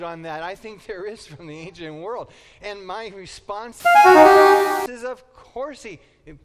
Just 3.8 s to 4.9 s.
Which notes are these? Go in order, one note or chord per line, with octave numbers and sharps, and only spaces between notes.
F5
G#5
F#4
D#4
G4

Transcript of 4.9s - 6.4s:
is, of course, he